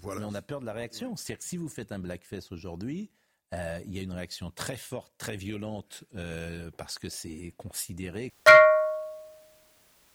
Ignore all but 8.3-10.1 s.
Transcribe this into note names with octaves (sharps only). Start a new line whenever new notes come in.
D#5 C#6 F6 F#6 C7 D7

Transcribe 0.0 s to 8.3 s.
Voilà. Mais on a peur de la réaction. C'est-à-dire que si vous faites un blackface aujourd'hui, euh, il y a une réaction très forte, très violente, euh, parce que c'est considéré